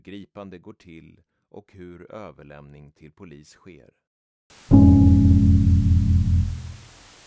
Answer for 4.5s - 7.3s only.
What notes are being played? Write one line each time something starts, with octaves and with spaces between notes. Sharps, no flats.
E1 F2 G#2 C#4